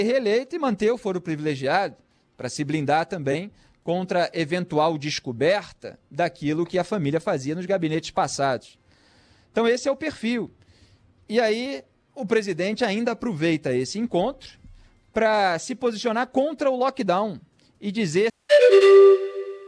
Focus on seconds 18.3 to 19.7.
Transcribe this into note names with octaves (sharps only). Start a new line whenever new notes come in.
D5
B4
G4
G4